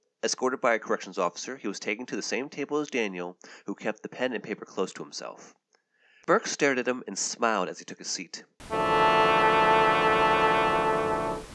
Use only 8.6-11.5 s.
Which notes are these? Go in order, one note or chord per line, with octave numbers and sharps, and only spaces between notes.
F#2 D3 E3 F3 A3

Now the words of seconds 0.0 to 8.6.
Escorted by a corrections officer, he was taken to the same table as Daniel, who kept the pen and paper close to himself. Burke stared at him and smiled as he took his seat.